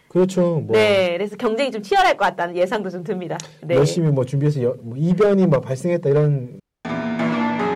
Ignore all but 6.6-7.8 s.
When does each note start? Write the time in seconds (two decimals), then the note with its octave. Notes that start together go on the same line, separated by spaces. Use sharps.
6.85 E2 A#2
7.19 A#2 E3
7.32 D4
7.59 F#2 G#4